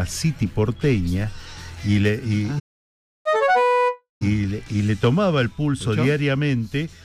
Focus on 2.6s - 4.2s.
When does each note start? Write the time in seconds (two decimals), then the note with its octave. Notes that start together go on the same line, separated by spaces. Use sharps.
3.27 D#5
3.34 A4
3.41 C#5
3.48 F#5
3.56 B4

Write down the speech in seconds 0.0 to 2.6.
City porteña y le, y, Ah.